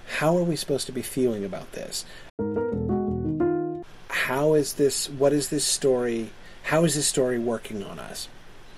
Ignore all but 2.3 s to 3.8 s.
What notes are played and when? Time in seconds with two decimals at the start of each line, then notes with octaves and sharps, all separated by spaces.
2.39 G#2 A#4
2.56 B3 A#4
2.72 E1 A4
2.89 G#3 F#4
3.07 E1
3.24 D#3
3.40 D#3 F4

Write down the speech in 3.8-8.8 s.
How is this, what is this story, how is this story working on us?